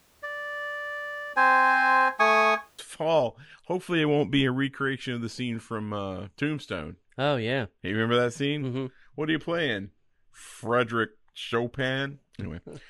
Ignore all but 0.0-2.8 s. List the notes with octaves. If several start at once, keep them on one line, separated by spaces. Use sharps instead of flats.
D5
C4 C5 G#5
A3 G#5 C#6 D#6